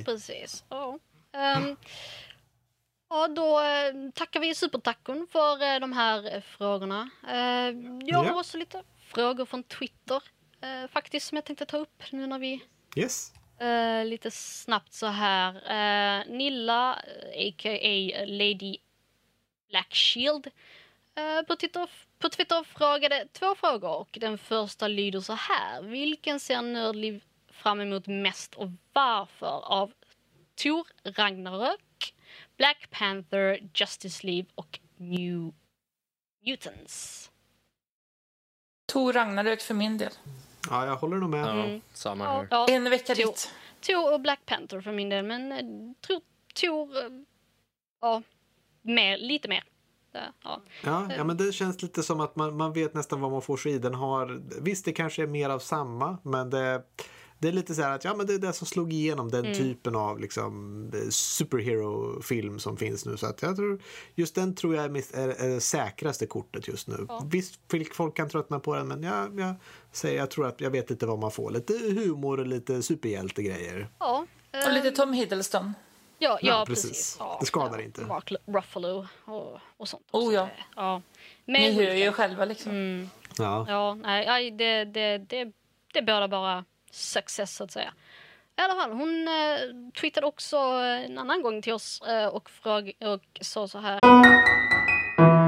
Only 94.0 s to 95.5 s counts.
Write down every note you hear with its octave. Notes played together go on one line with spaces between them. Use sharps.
B3
A#6
B6
B6
D#7
E3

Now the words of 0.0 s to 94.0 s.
precis. Ja. Ehm, ja, då eh, tackar vi Supertacon för eh, de här eh, frågorna. Uh, jag har Ja. också lite frågor från Twitter eh, faktiskt som jag tänkte ta upp nu när vi Yes. Eh, lite snabbt så här. Nilla, a.k.a. Lady Black Shield, på, Twitter, på Twitter frågade två frågor och den första lyder så här. Vilken ser Nördliv fram emot mest och varför av Tor Ragnarök, Black Panther, Justice League och New Mutants? Tor Ragnarök för min del. Ja, jag håller nog med. Ja, Mm. samma här. ja, En vecka dit. Tor och Black Panther för min del, men eh, tror Tor, eh, ja, mer, lite mer. Det, ja. Ja, ja, men det känns lite som att man, man vet nästan vad man får sig i. Den har, visst, det kanske är mer av samma, men det, det är lite så här att ja, men det är det som slog igenom den typen av liksom, eh, superhero-film som finns nu. Så att jag tror, just den tror jag är, mis- är, är det säkraste kortet just nu. Visst, folk- folk kan tröttna på den, men jag, jag säger jag tror att jag vet lite vad man får. Lite humor och lite superhjältegrejer. Ja, eh, Och lite Tom Hiddleston. Ja, ja, Ja, precis. precis. Ja, Det skadar ja, inte. Mark Ruffalo och, och sånt. Oh, också. ja. Det- ja. Ni Men hör ju själva liksom. Ja. Ja, nej, det, det, det, det båda bara success så att säga. I alla fall, hon eh, tweetade också en annan gång till oss eh, och, fråg, och sa så här.